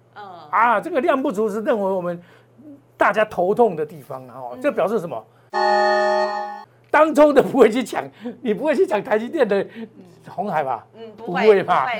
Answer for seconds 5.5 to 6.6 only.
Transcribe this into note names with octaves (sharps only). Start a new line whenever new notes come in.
G#3 F#4 D#5 A5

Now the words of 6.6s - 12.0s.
当中的不会去抢，你不会去抢台积电的红海吧？嗯，不会吧？